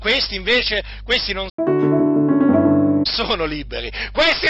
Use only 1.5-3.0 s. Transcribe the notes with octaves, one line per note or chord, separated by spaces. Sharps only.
E4
D3 F#4
D3
E4
D3
D3
C#4
D3
C#4
G2 E4
D3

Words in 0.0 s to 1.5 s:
Questi invece, questi non